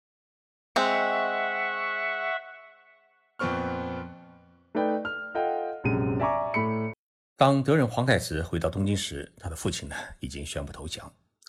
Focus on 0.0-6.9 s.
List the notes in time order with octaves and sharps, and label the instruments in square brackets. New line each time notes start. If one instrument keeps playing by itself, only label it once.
[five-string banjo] G#3 C4 [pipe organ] E5 F#5 C#6
[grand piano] F2 A#2 B3 C4 C#6 F6
A3 D#4 B4 D5 G5
F6
F4 A4 D#5 F#5 G5
A#1 F#2 C3 G#3 D#7
D5 E5 G#5 A#5 C#6 D6
A2 A3 B5 C#7